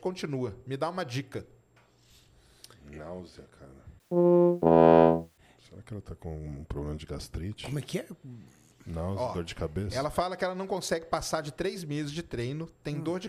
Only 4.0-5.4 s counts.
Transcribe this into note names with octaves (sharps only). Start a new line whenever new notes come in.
F3
E2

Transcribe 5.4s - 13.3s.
Será que ela tá com um problema de gastrite? Como é que é? Náusea, Ó, dor de cabeça? Ela fala que ela não consegue passar de três meses de treino, tem dor de